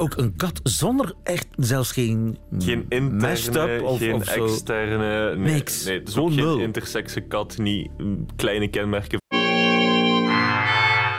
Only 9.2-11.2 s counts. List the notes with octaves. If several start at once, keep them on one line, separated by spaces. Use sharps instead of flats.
A#1 C#5 G5 C6
G#2 B2 C6
A4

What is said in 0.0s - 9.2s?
ook een kat zonder echt, zelfs geen, Geen interne, of, geen of externe... Nee, Niks. Nee, ook geen nul. intersexe kat, niet mm, kleine kenmerken